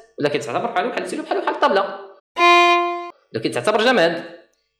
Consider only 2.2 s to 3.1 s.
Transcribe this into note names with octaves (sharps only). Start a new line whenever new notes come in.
F4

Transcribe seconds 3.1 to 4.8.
لكن تعتبر جماد.